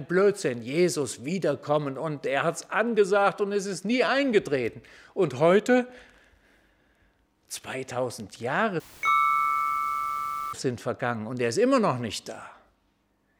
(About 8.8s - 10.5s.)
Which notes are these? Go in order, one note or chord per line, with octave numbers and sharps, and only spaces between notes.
D6 E6 C#7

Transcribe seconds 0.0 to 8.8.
Blödsinn, Jesus wiederkommen und er hat es angesagt und es ist nie eingetreten. Und heute, 2000 Jahre